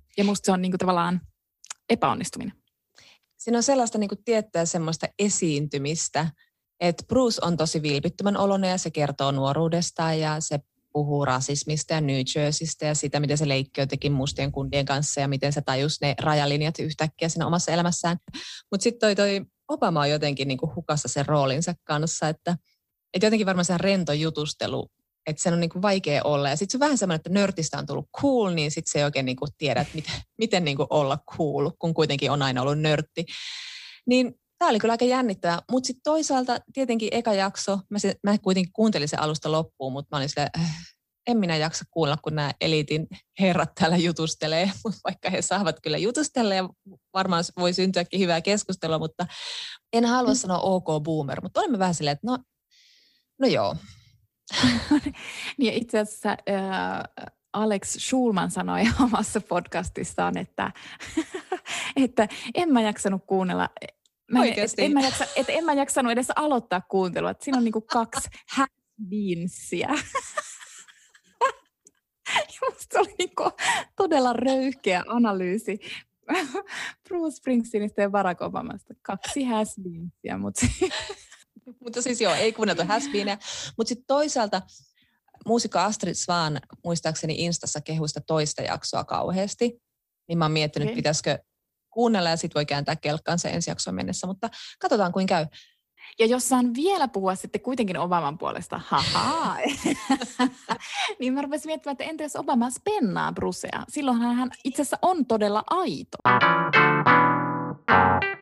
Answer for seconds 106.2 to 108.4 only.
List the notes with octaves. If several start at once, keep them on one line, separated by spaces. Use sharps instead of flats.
B2 G3 B3
E3 F3 C#4 D5
D3 F3 A3 F#4 A4 C5
B2 E3 B3 C#4 D4
F#2 C3 A3 A#3
G4